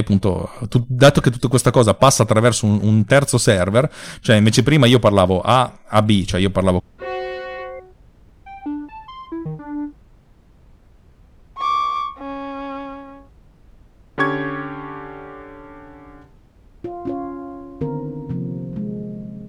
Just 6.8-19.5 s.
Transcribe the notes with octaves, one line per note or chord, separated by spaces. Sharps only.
F#4 C5
G5
D4
A5
C6
E4
D#3
D4
C#6 D6
C#4
D3 C#4 G4 C#6 G#6
F4
C#4 F4 C#5
D3 D#3 B3 C4 A#4
C3 F3 A#3
F#3 G#3